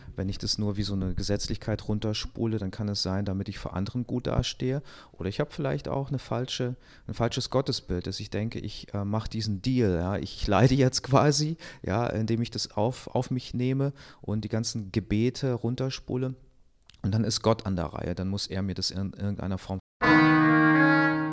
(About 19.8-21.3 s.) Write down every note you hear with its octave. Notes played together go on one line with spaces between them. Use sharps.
D#3 B3
A#3
C#4